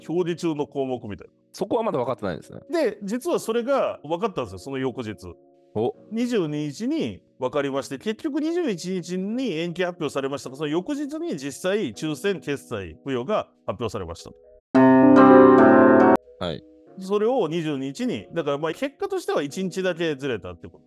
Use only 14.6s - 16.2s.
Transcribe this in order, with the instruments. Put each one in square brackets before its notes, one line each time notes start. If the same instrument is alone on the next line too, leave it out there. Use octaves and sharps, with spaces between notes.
[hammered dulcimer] C3 [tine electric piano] C4
[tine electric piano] D4
[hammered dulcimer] G3 C4 [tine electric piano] G4
[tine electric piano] F#4
[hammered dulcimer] A2
F#3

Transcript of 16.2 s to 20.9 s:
はい。それを22日に、だからまあ結果としては1日だけずれたってこと。